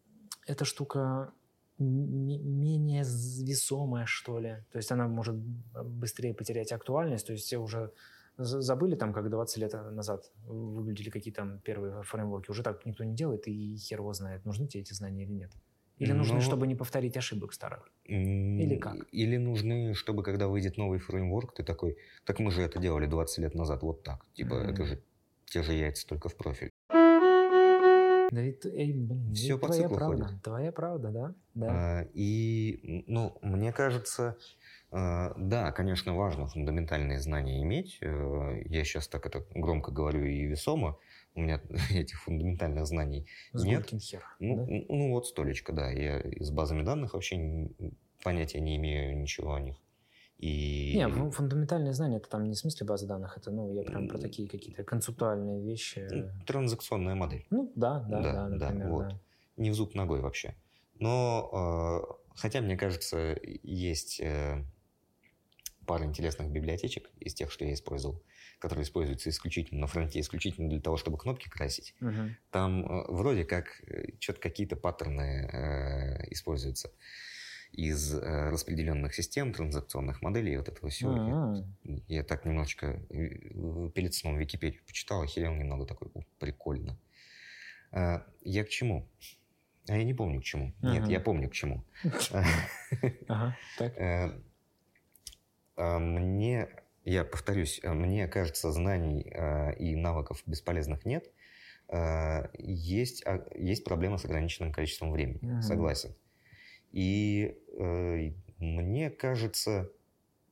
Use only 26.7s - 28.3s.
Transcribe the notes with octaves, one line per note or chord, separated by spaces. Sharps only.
E4
F#4
F#4
F#4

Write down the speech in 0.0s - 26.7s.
эта штука менее весомая, что ли. То есть она может быстрее потерять актуальность. То есть все уже забыли, там, как 20 лет назад выглядели какие там первые фреймворки. Уже так никто не делает, и хер его знает, нужны тебе эти знания или нет. Или нужны, Но... чтобы не повторить ошибок старых? Или как? Или нужны, чтобы когда выйдет новый фреймворк, ты такой, так мы же это делали 20 лет назад, вот так. Типа, mm. это же те же яйца, только в профиль.